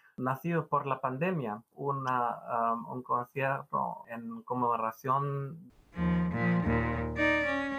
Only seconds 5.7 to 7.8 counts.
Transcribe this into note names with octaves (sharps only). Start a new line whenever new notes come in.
D#2 F3
A#2 F3
D#2 A#2
D#4 D5
C#4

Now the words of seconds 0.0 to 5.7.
nacido por la pandemia, una, un concierto en conmemoración